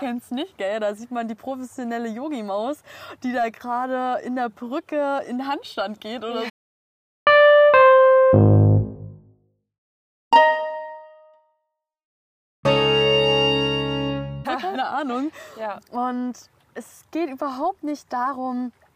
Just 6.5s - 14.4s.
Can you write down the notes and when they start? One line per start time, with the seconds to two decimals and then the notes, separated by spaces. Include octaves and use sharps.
7.27 D5
7.74 C5
8.33 G#1
10.33 D#5 A#5
12.65 C#2 C#4 D#4 A4 C#5 A#5